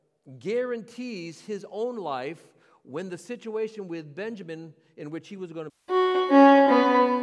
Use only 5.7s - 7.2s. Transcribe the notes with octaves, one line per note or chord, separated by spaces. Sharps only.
F#4
C#4
B3